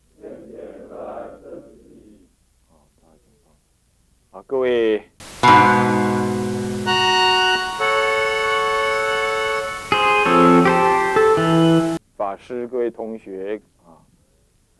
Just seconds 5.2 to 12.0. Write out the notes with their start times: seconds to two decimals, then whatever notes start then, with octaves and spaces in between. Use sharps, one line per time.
5.43 G#2 B2
6.87 F#4 A#5 F#6
7.79 A4 C#5 F#5
9.92 G#4 C5
10.26 F3 C4 A4 C#5
10.65 G4 C5 A5
11.16 A4
11.37 E3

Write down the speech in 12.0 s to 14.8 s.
法师、各位同学啊，